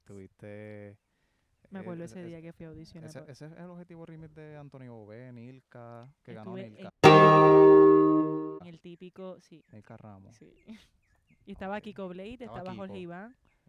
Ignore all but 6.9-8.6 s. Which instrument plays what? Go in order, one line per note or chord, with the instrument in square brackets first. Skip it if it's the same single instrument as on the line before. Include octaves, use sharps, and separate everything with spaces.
[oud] D#3 G4